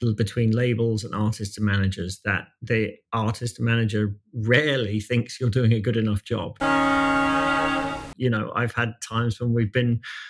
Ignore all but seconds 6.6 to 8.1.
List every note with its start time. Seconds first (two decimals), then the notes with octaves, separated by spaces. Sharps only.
6.62 D#3 C#4